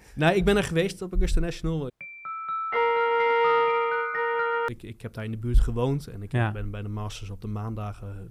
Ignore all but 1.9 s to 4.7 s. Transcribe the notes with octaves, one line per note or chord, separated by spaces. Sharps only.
D7
E6
E6
A#4 C7
F6
C7
D#6
D7
F#6
A#4 A#6
F6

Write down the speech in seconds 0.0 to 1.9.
Nou, ik ben er geweest op Augusta National.